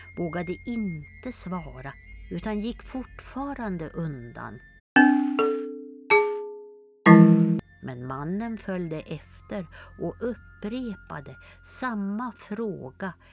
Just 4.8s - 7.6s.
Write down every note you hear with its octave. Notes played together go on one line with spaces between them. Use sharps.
C4 D4
A4
G#4 A5
E3 F3 G#3 E4 A5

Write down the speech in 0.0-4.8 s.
vågade inte svara utan gick fortfarande undan.